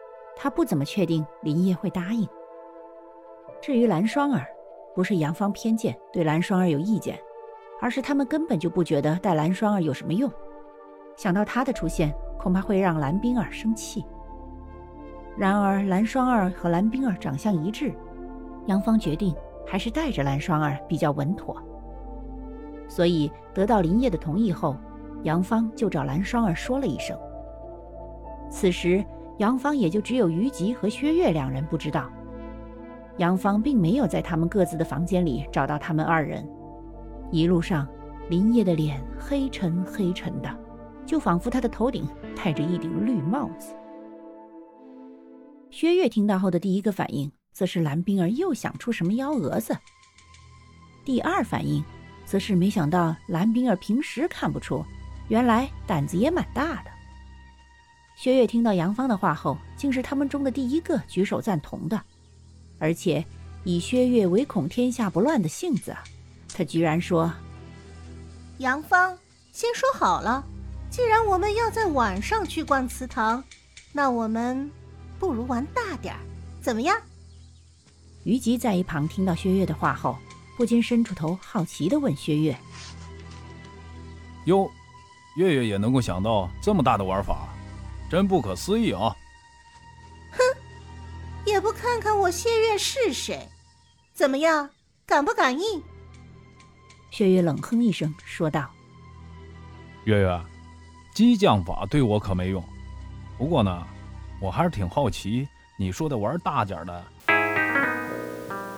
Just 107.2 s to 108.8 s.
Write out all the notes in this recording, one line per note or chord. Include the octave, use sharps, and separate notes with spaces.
G#2 E4 G#4
D#4 G4
A#3
C#4
B3 D#4
A#1
G3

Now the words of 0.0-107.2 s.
他不怎么确定林业会答应。至于蓝双儿，不是杨芳偏见对蓝双儿有意见，而是他们根本就不觉得带蓝双儿有什么用。想到他的出现，恐怕会让蓝冰儿生气。然而，蓝双儿和蓝冰儿长相一致，杨芳决定还是带着蓝双儿比较稳妥。所以，得到林业的同意后。杨芳就找蓝双儿说了一声。此时，杨芳也就只有于吉和薛岳两人不知道，杨芳并没有在他们各自的房间里找到他们二人。一路上，林业的脸黑沉黑沉的，就仿佛他的头顶戴着一顶绿帽子。薛岳听到后的第一个反应，则是蓝冰儿又想出什么幺蛾子。第二反应，则是没想到蓝冰儿平时看不出。原来胆子也蛮大的。薛岳听到杨芳的话后，竟是他们中的第一个举手赞同的，而且以薛岳唯恐天下不乱的性子，他居然说：“杨芳，先说好了，既然我们要在晚上去逛祠堂，那我们不如玩大点儿，怎么样？”于吉在一旁听到薛岳的话后，不禁伸出头，好奇地问薛岳：“哟？”月月也能够想到这么大的玩法，真不可思议啊！哼，也不看看我谢月是谁，怎么样，敢不敢应？月月冷哼一声说道：“月月，激将法对我可没用。不过呢，我还是挺好奇，你说的玩大点的